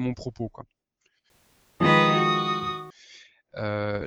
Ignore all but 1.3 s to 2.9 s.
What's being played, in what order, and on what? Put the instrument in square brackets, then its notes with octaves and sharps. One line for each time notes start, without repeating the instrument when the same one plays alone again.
[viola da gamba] D#3 B4 [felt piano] F3 G#3 [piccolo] D#6
[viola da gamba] F#4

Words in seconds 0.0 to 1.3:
mon propos, quoi.